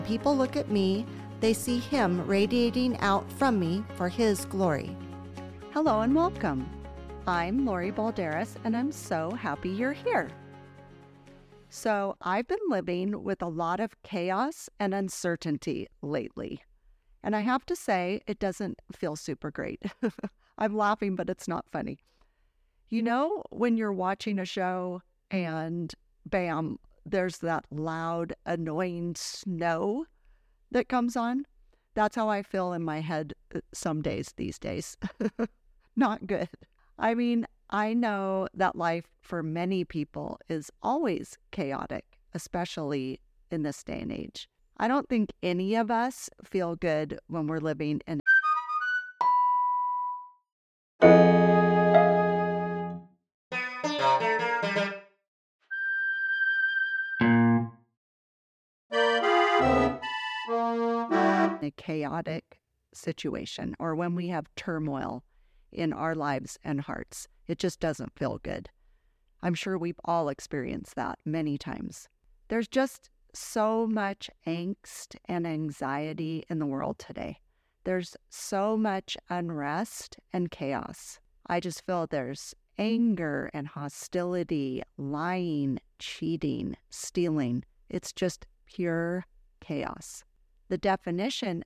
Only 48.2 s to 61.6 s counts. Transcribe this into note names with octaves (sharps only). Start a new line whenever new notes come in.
G6
D#6
B5
D#6
F#6
B5
F2 E4 G#4 B4 D#5 F#5 C#7
E5 F5
B3
D4
C3
A3
A#3
G3
G3
G6
A#2
A#3 D5 B5 G6
F4 G4 G#4 F5 B5
D#2 C#3 B3 C4 E5 E6
A5 B5
A#3
G3 A3 E4 F#4 G4